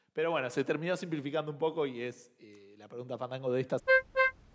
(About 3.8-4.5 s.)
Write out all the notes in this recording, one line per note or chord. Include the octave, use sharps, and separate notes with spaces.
C5
C5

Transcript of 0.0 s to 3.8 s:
Pero bueno, se terminó simplificando un poco y es eh, la pregunta fandango de esta